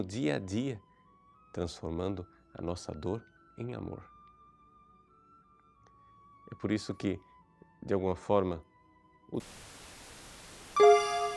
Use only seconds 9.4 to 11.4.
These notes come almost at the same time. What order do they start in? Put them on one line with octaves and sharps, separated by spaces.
D6 G#4 F5